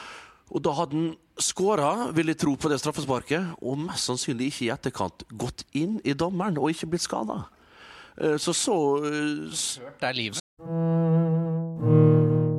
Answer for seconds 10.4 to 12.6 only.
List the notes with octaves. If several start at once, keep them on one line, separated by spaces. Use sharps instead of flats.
E3
A#2 D#3